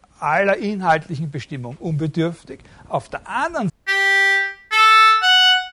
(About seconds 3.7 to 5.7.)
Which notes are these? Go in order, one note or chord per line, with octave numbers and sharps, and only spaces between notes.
G4
A4
F#5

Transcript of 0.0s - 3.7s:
aller inhaltlichen Bestimmung unbedürftig, auf der anderen